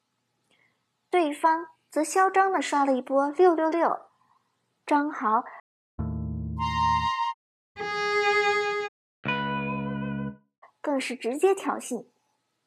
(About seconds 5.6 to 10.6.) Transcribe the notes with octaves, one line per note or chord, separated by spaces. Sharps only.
D#2 A2
A#5 C6
G#4
C#2 B4